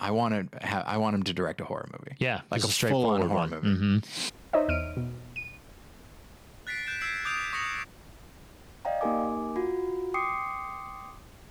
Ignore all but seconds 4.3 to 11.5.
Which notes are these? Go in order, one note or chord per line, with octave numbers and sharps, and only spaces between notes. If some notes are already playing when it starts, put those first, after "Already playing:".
D#4 C5 C#5 D#5 E5
E2 F6 D7 D#7
B2
D#7
F#6 A6 B6 C7 D7
F#6 G6 D7 E7
E6 G#6 C7 D7
D6 D#6 G6 C7 D7 F7
C#6 D#6 A#6 C#7 F7 F#7
D5 D#5 F5 G5 A#5
A#3 D#4 G4 A#4 G#5 D6
F4 F#4
G5 C6 D6 D#6 C7 C#7